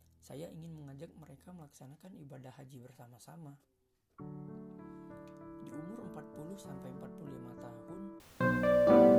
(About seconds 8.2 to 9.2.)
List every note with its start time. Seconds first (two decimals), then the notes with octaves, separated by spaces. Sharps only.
8.40 B1 C5
8.63 D5
8.87 A2 G3 B3 D5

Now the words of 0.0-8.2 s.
saya ingin mengajak mereka melaksanakan ibadah haji bersama-sama. Di umur 40 sampai 45 tahun,